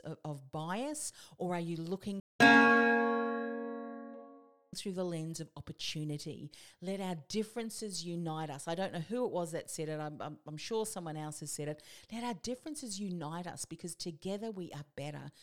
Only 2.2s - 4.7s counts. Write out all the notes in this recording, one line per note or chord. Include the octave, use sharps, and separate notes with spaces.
A#3 C#4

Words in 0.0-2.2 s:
of, of bias or are you looking